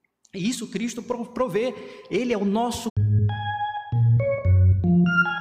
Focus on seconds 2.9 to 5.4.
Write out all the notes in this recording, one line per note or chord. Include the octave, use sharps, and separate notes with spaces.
G#2
G#5
A#2
C#5
F#2
F3
F6
G#5